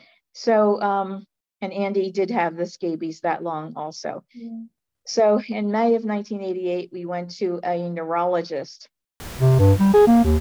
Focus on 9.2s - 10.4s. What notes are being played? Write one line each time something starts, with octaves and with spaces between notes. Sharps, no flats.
C3
G2
G3
G#4
A#3
D#2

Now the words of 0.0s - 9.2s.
So, um, and Andy did have the scabies that long also. Mm. So in May of 1988, we went to a neurologist